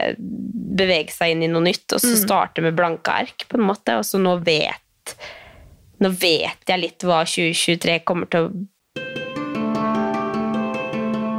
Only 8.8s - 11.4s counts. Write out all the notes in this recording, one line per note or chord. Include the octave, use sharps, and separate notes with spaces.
C5
C5
D4
A3
A3
G4
G4
A3
C5
C5
A3
A3